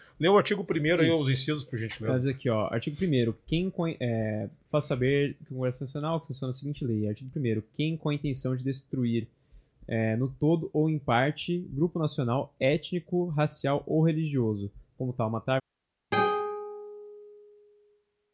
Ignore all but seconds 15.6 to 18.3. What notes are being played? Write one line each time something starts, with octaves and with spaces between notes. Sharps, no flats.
G#4 G5